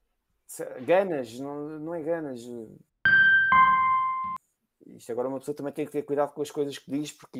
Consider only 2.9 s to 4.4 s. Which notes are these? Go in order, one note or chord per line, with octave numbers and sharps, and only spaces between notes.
G6
C6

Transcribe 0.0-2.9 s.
Ganas, não, não é ganas.